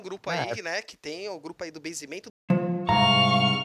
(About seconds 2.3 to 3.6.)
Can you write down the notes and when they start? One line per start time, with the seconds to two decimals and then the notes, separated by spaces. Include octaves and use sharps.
2.50 F3
2.89 C2 G#2 G#3 F5 A#5 C#6 F6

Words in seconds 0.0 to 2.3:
grupo aí, é. né? Que tem o grupo aí do benzimento